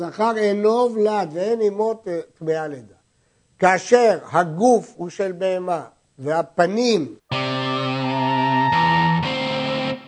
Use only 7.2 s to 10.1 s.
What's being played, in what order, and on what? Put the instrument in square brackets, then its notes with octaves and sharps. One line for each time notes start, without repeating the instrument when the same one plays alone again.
[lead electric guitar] C3 [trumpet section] D5
[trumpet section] A5 A#5
[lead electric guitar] E2
D2 C4